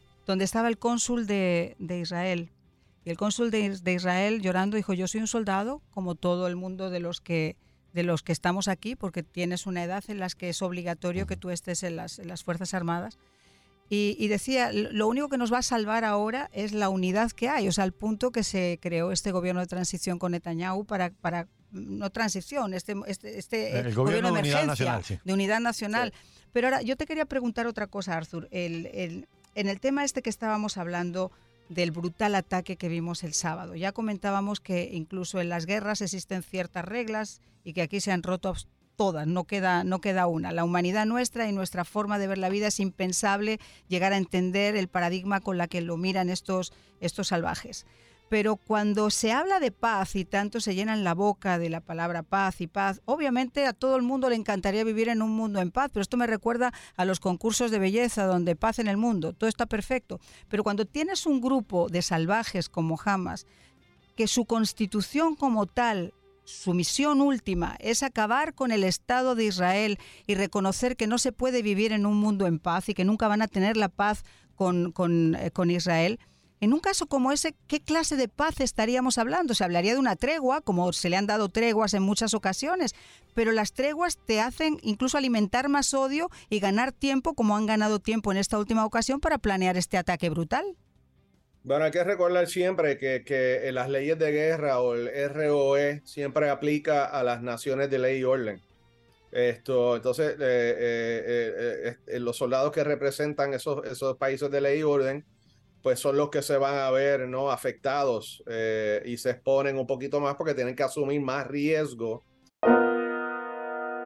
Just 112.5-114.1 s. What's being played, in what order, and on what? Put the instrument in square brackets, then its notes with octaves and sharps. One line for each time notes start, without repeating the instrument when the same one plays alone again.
[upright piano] B3 F4 A#4 D#5